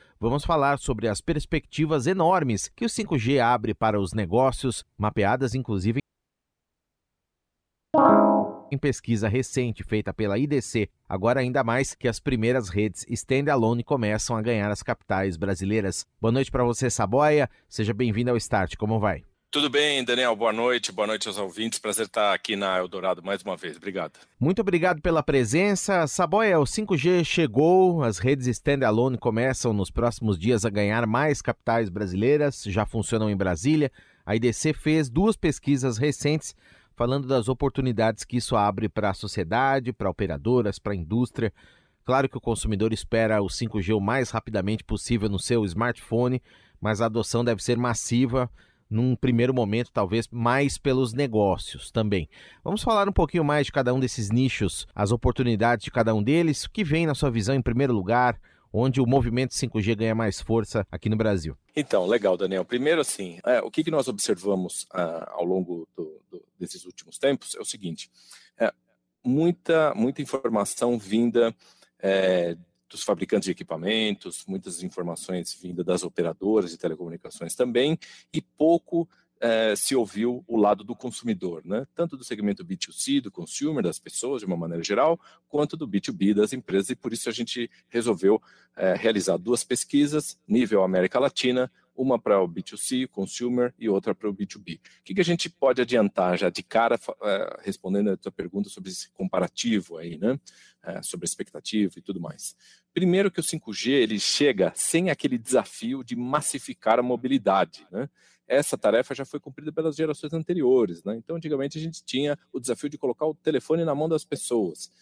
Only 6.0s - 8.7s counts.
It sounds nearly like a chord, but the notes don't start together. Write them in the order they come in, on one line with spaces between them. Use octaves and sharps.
D#4 C#4 C4 E4 G#3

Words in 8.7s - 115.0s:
em pesquisa recente feita pela IDC. Agora ainda mais que as primeiras redes standalone começam a ganhar as capitais brasileiras. Boa noite para você, Saboia. Seja bem-vindo ao Start. Como vai? Tudo bem, Daniel? Boa noite, boa noite aos ouvintes. Prazer estar aqui na Eldorado mais uma vez. Obrigado. Muito obrigado pela presença. Saboia, o 5G chegou, as redes standalone começam nos próximos dias a ganhar mais capitais brasileiras, já funcionam em Brasília. A IDC fez duas pesquisas recentes falando das oportunidades que isso abre para a sociedade, para operadoras, para a indústria. Claro que o consumidor espera o 5G o mais rapidamente possível no seu smartphone, mas a adoção deve ser massiva num primeiro momento, talvez mais pelos negócios também. Vamos falar um pouquinho mais de cada um desses nichos, as oportunidades de cada um deles, o que vem na sua visão em primeiro lugar, onde o movimento 5G ganha mais força aqui no Brasil. Então, legal, Daniel. Primeiro, assim, é, o que, que nós observamos ah, ao longo do, do, desses últimos tempos é o seguinte: é, muita, muita informação vinda é, dos fabricantes de equipamentos, muitas informações vindas das operadoras de telecomunicações também, e pouco é, se ouviu o lado do consumidor, né? tanto do segmento B2C, do consumer, das pessoas de uma maneira geral, quanto do B2B das empresas, e por isso a gente resolveu é, realizar duas pesquisas, nível América Latina, uma para o B2C, consumer, e outra para o B2B. O que, que, a gente pode adiantar já de cara, é, respondendo a tua pergunta sobre esse comparativo aí, né? É, sobre a expectativa e tudo mais. Primeiro que o 5G ele chega sem aquele desafio de massificar a mobilidade, né? Essa tarefa já foi cumprida pelas gerações anteriores, né? Então, antigamente a gente tinha o desafio de colocar o telefone na mão das pessoas,